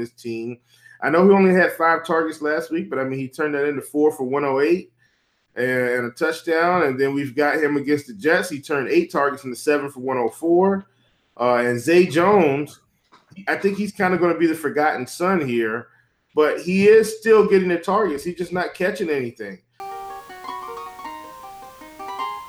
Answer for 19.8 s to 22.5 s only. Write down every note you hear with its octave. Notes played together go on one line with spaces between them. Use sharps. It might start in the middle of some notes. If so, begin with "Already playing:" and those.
Already playing: G4
A#4
C#5
F#4
C6
F#4 B5 C#6
C6 D6
A#4
C#6 D#6
F#4
C#6
D#4 A#5 C6
C5
G4
C5
D#4
G4
B5
G#4 A#5 C6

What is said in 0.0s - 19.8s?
this team. I know he only had five targets last week, but I mean, he turned that into four for 108 and a touchdown. And then we've got him against the Jets. He turned eight targets into seven for 104. Uh, and Zay Jones, I think he's kind of going to be the forgotten son here, but he is still getting the targets. He's just not catching anything.